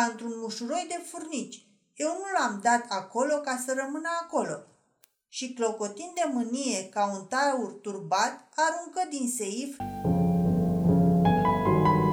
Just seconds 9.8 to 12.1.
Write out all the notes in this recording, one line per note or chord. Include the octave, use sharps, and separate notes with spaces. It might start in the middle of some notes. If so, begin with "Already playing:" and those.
Already playing: G1 G5
F2 C#3
G1
F2 C#3
G1 G#5
B5
G2 D#3 F#3 C6
B5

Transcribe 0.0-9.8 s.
într-un mușuroi de furnici. Eu nu l-am dat acolo ca să rămână acolo. Și clocotind de mânie ca un taur turbat, aruncă din seif